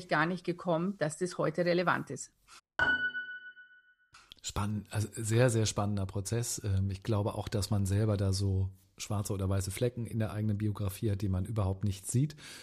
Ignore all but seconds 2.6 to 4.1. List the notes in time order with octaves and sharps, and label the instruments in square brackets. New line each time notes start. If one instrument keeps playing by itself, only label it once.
[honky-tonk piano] F#6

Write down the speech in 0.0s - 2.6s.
ich gar nicht gekommen, dass das heute relevant ist.